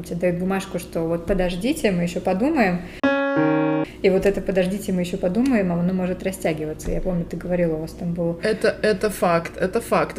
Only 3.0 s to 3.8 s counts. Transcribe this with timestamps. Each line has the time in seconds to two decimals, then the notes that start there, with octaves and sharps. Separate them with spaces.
3.03 C#4
3.36 D#3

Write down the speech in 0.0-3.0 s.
тебе дают бумажку, что вот подождите, мы еще подумаем,